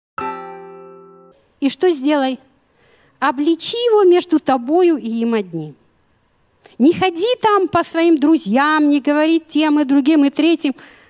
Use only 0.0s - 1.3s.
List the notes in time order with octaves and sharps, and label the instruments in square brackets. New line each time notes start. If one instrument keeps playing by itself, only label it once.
[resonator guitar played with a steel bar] F3 C4 G4 [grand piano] E6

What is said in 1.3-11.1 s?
и что сделай? Обличи его между тобою и им одним. Не ходи там по своим друзьям, не говори тем и другим и третьим,